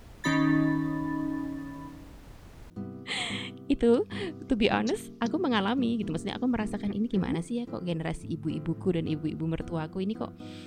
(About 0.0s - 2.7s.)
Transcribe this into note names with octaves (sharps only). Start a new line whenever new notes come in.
D#3 C#4 D#4 B5 A6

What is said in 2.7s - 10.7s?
itu to be honest aku mengalami gitu. Maksudnya aku merasakan ini gimana sih ya kok generasi ibu-ibuku dan ibu-ibu mertuaku ini kok